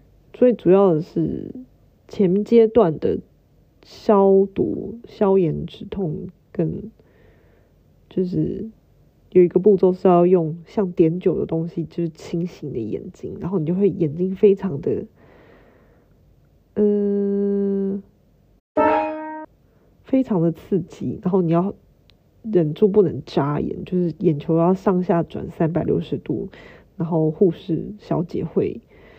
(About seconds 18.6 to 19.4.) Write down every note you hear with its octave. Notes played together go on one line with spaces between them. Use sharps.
D#4 A4
G#5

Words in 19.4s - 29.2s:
非常的刺激，然后你要忍住不能眨眼，就是眼球要上下转三百六十度，然后护士小姐会、